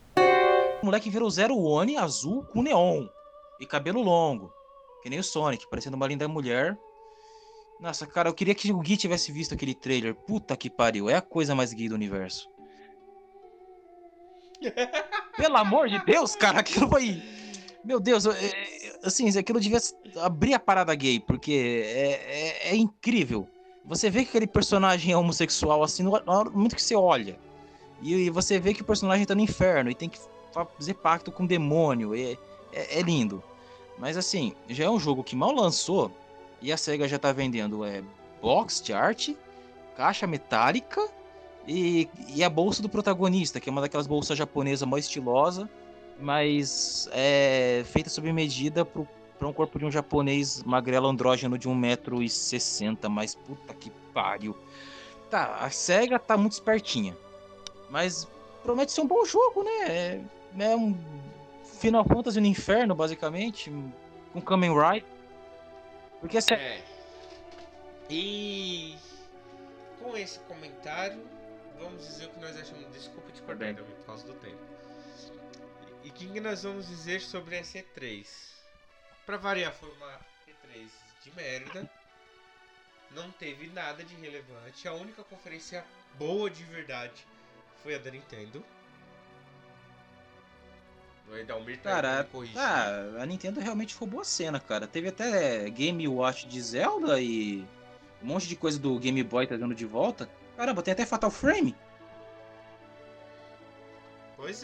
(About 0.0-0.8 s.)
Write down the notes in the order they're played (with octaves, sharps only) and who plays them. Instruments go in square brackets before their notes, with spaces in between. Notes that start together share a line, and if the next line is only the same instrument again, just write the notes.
[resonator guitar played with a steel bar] F#4 [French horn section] G4 C5 D5